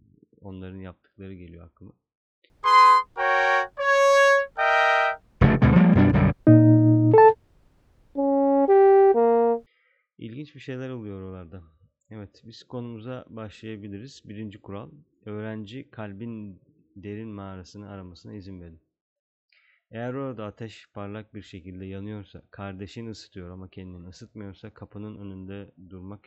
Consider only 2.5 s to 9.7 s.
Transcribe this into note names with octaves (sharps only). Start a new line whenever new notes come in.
G#4 B4 C6
F#4 A#4 C#5 G5
C#5
A#4 D#5 E5 G5
F1 G2 C#3 A3
D2 B2 D3 G#3
F3 G3 G#3 A#3
F#2 B2 G3 D4
B1 F#2 D3 G3
A#2 D#4
A4 A5
C#4
G4
A#3